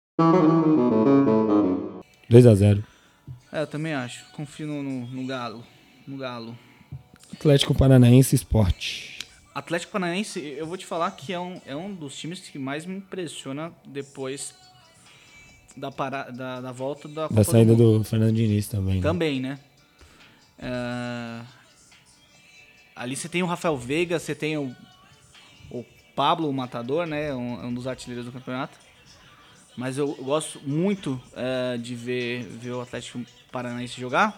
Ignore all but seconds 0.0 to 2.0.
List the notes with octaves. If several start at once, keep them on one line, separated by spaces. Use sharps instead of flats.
E3
F#3
D#3
E3
D#3
B2
A2
C#3
A2
G#2
F#2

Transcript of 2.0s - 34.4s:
2 a 0 É, eu também acho. Confio no, no, no Galo. No Galo. Atlético Paranaense Esporte. Atlético Paranaense, eu vou te falar que é um, é um dos times que mais me impressiona depois da, para, da, da volta da Copa Da saída do do Fernando Diniz também. né? Também, né? É, Ali você tem o Rafael Veiga, você tem o, o Pablo, o Matador, né? Um, um dos artilheiros do campeonato. Mas eu gosto muito é, de ver, ver o Atlético Paranaense jogar.